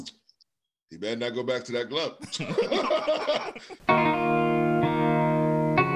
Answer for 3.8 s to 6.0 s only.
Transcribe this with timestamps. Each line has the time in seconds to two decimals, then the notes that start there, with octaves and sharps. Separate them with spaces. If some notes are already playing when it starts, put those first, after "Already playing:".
3.89 D#3 A#3 D#4 F#4
3.98 F4
4.05 D#4
4.13 F4
4.83 D#3 A#3 D#4
5.78 C#3 F3 F#4